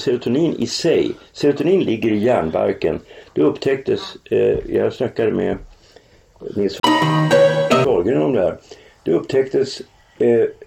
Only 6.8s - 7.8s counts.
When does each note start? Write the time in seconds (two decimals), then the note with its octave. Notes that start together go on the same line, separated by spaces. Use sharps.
6.84 D#4 B5
7.02 D#3
7.31 B4 C#5 G5
7.71 C3 D#5 E5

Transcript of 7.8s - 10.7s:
Wahlgren om det här. Det upptäcktes eh,